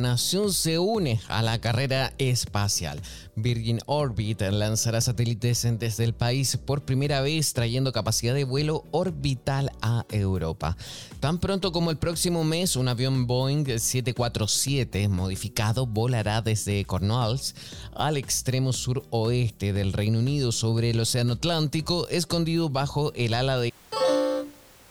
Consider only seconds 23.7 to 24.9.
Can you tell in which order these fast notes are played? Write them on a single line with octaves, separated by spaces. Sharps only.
A4 C#5 C4 F4 D4